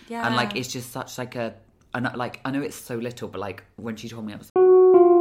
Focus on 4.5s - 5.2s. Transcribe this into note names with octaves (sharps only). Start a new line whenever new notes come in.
F#4
F4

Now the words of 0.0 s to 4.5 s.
Yeah. And like it's just such like a and like I know it's so little, but like when she told me I was